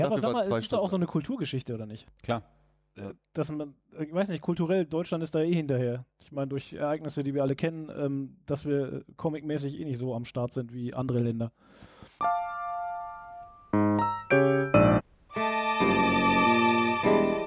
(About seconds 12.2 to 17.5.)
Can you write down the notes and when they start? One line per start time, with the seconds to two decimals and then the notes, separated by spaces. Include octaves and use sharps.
12.21 F5 A5 D6
13.73 G#2
13.99 A#5 E6
14.30 C#3 G4 C#5 G6 D7
14.74 A#1 G#2 D5 E6 D#7
15.36 A3 D#5 A5 D6
15.80 F#1 G2 F3
16.45 A#2
17.03 E1 E3 G3 G#3